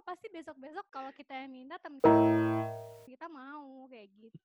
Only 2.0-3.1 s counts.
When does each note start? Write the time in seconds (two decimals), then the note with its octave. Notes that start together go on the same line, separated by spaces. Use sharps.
2.04 A2 A#4 D#5 A#5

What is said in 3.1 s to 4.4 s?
kita mau. Kayak gitu.